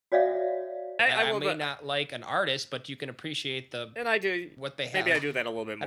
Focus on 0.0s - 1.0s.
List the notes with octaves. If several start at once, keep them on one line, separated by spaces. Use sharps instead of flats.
F#4 C#5 D5 E5 F5